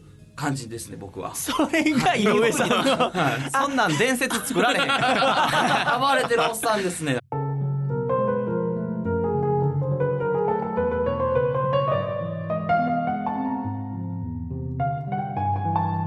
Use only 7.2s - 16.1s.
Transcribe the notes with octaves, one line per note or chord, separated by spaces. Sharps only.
C#3 A4
F#3
B2 A#4
C5
G#3
B4
F3 A#4
A3
F#2 A#4
G#4
C#3
G#4
D3 A4
C5
F#3
B4
F#3 A#4
G#4
A3 A4
A4
E2 B4
B4
B2 C#5
C5
C#3 B4
C5
F#3
C#5
D#5
G#2 D5
E3
G#3 D#5
F5
B3
F5
G#3 F#5
A5
C4
A#5
G#2
F3
E2
C3
D3 F5
G3 F#5
G5
G2 G#5
G#5
E3
A5